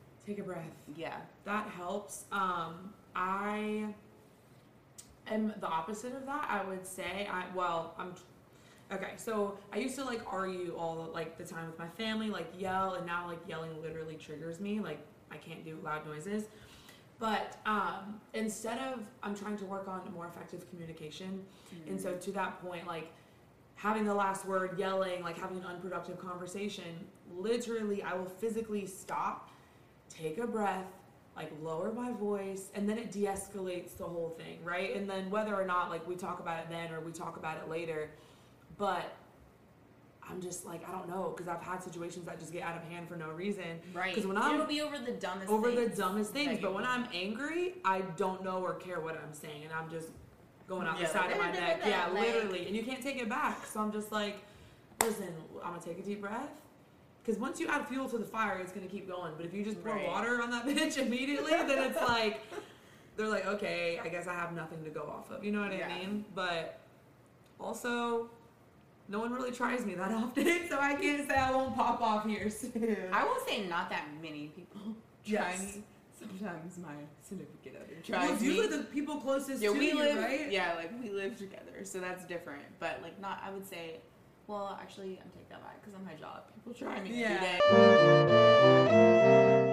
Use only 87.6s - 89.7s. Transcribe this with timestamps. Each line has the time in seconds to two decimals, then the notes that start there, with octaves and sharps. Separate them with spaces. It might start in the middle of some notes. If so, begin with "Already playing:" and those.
Already playing: D5
87.68 A2 G3 A#3
87.99 D3 F3 A#3
88.29 A#2 A3 D5
88.60 C3 E3 G3
88.90 A2 F3 A#3 E5
89.21 C3 G3 A#3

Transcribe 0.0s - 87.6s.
take a breath. yeah. That helps. Um, I am the opposite of that. I would say. I well, I'm okay. So I used to like argue all the, like the time with my family, like yell, and now like yelling literally triggers me. Like I can't do loud noises. But um, instead of, I'm trying to work on more effective communication, and so to that point, like having the last word, yelling, like having an unproductive conversation, literally, I will physically stop, take a breath, like lower my voice, and then it de escalates the whole thing, right? And then whether or not, like, we talk about it then or we talk about it later, but I'm just like, I don't know, because I've had situations that just get out of hand for no reason. Right. Because when it'll I'm be over the dumbest over the things dumbest things, but when. I'm angry, I don't know or care what I'm saying, and I'm just going out Yeah, the side of my neck. Yeah, like- literally, and you can't take it back. So I'm just like, listen, I'm gonna take a deep breath. Because once you add fuel to the fire, it's gonna keep going. But if you just pour Right. water on that bitch immediately, then it's like, they're like, okay, I guess I have nothing to go off of. You know what Yeah. I mean? But also, no one really tries me that often, so I can't say I won't pop off here soon. I will say not that many people try Yes. me. Sometimes my significant other well, tries me. usually the people closest yeah, to we you, live. right? Yeah, like we live together, so that's different. But like, not. I would say. Well, actually, I'm taking that back because on my job, people try me every day.